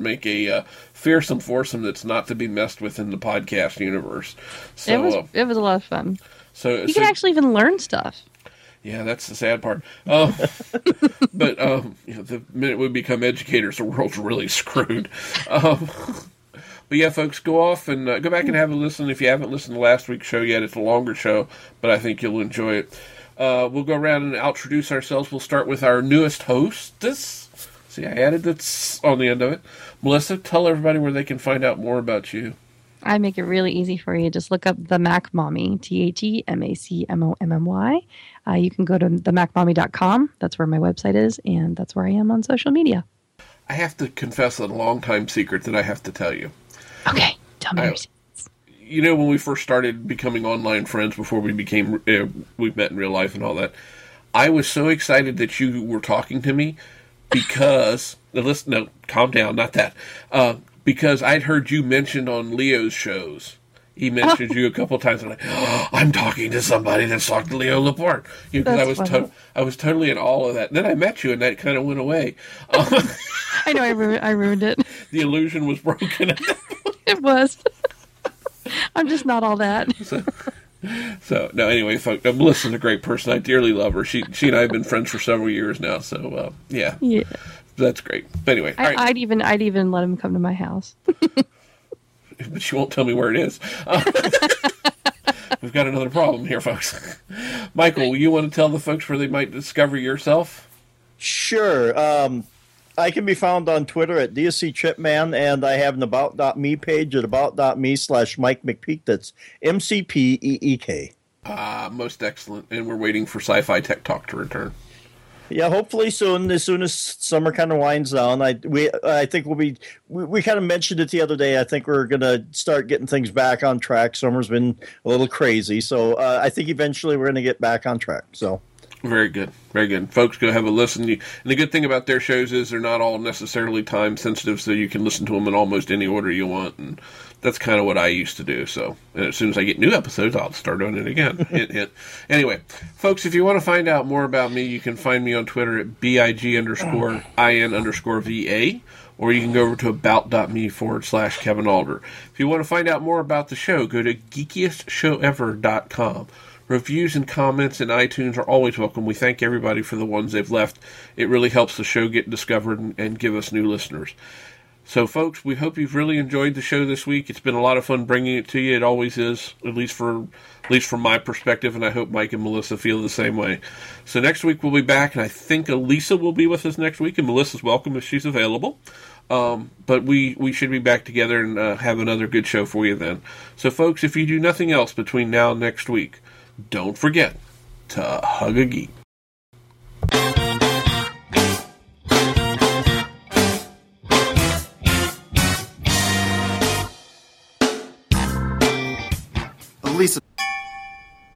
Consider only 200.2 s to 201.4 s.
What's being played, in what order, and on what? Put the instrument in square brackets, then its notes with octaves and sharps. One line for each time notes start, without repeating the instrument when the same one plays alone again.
[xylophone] G5 C#6 A6 C#7 D7 F#7